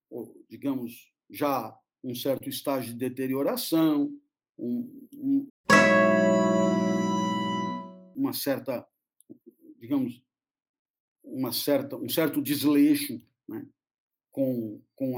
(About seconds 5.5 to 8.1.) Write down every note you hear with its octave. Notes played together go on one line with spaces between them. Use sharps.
G#2 B2 F#3 E4 C#5 E5 B5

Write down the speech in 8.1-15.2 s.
uma certa digamos, uma certa, um certo desleixo né, com, com